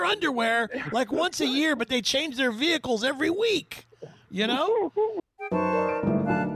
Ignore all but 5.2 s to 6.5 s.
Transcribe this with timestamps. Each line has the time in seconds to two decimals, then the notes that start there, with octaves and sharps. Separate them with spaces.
5.39 G#4 G5
5.52 F#2 D#4 B4 C5 A5 C#6
5.73 A#4 D5 D#5
5.89 D7
6.03 G1 C2 G#2 D3 A3
6.26 B1 D4 E5 F5 A5 F#6